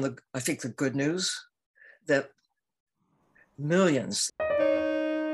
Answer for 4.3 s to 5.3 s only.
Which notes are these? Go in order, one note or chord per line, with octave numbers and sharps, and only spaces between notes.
D#5
D5
D#4 C#5
C#5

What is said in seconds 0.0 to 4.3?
the, I think the good news that millions,